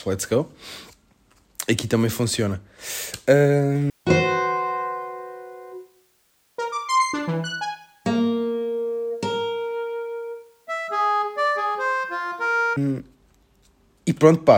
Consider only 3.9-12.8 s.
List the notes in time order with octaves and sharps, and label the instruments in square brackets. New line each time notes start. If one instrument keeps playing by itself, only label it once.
[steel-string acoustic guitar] F#4 B4 C5
[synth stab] A#4
D6
C6
C7
D4
E3
F#6
G#5
[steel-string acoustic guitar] A#3
A#4
[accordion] E5
G#4
D5
G#4
C5
F4
A#4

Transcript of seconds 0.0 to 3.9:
let's go. Aqui também funciona.